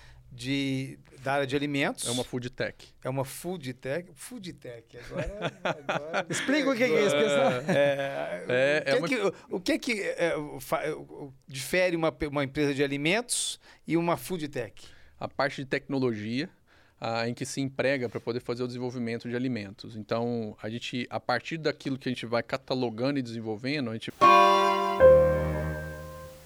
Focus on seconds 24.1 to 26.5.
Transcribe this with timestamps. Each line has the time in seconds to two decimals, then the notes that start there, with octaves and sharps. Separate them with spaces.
24.21 G3 F4 G4 F5 B5 C#6
25.00 D#2 C5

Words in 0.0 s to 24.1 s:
de, da área de alimentos. É uma food tech. É uma food tech. Food tech. Agora. agora Explica o que é isso, pessoal. É, é, é, o, que é uma... que, o que, que é, difere uma, uma empresa de alimentos e uma food tech? A parte de tecnologia. Ah, em que se emprega para poder fazer o desenvolvimento de alimentos. Então, a gente, a partir daquilo que a gente vai catalogando e desenvolvendo, a gente